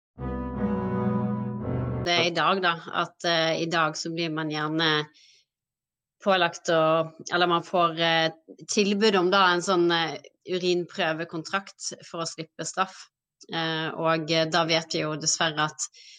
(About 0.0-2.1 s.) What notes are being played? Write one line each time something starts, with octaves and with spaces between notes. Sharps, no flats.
C2 B3
G2 B2 F#3 G#3 B3
G1 D#2 B2 F#3 A3 C4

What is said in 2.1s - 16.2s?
det er i dag, da. At uh, i dag så blir man gjerne pålagt å Eller man får eh, tilbud om da en sånn eh, urinprøvekontrakt for å slippe straff. Eh, og da vet vi jo dessverre at